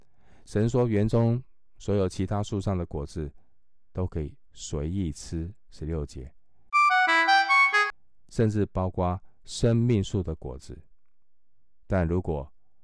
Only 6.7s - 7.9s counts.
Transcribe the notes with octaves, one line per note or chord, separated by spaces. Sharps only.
D6
F#5
E4
G5
C#6
G#4